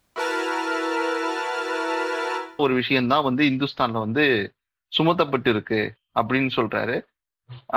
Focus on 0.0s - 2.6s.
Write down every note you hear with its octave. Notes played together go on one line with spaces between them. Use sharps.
E4 F#4 A#4 B4 A5 F6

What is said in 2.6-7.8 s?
ஒரு விஷயம்தான் வந்து இந்துஸ்தான்ல வந்து சுமத்தப்பட்டு இருக்கு அப்படின்னு சொல்றாரு.